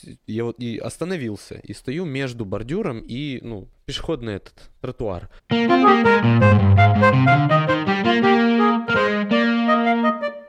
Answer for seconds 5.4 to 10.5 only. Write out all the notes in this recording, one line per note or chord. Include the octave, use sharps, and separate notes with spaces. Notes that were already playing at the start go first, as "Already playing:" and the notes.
A#3
C4 F4
G#4
A#3 G4
G#3 A#4
A#2
G#2 C5
G#2
G2
G#2 F5
G#2
C5
C3
C3 F5
D3
D#3 D#5
D#3 C5
G3 G4
A#3 F4
A#3 G4
G#4
A#3 A#4
G#3 C5
A#3 D5
D#5
F5
D#5
D5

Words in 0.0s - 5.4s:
я вот и остановился, и стою между бордюром и, ну, пешеходный этот тротуар.